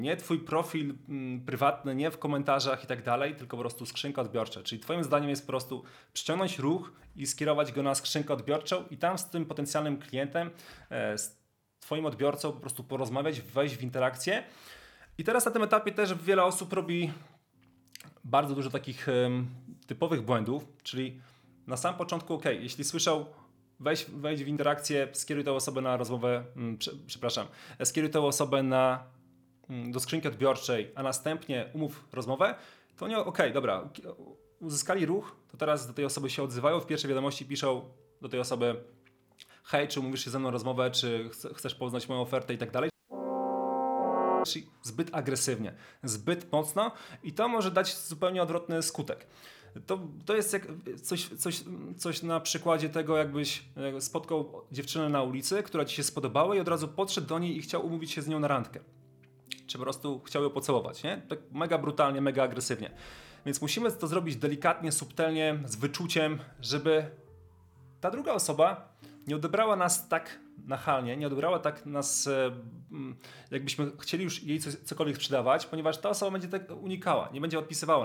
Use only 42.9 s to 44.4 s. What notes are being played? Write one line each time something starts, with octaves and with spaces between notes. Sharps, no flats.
B2 G3 A#3 C4
B2 F#3 A3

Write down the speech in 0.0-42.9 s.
Nie twój profil mm, prywatny, nie w komentarzach i tak dalej, tylko po prostu skrzynka odbiorcza. Czyli twoim zdaniem jest po prostu przyciągnąć ruch i skierować go na skrzynkę odbiorczą i tam z tym potencjalnym klientem, e, z twoim odbiorcą po prostu porozmawiać, wejść w interakcję. I teraz na tym etapie też wiele osób robi bardzo dużo takich typowych błędów, czyli na samym początku, ok, jeśli słyszał wejdź, wejdź w interakcję, skieruj tę osobę na rozmowę, mm, przepraszam, skieruj tę osobę na, mm, do skrzynki odbiorczej, a następnie umów rozmowę, to nie, ok, dobra, uzyskali ruch, to teraz do tej osoby się odzywają, w pierwszej wiadomości piszą do tej osoby hej, czy mówisz się ze mną rozmowę, czy chcesz poznać moją ofertę i tak dalej,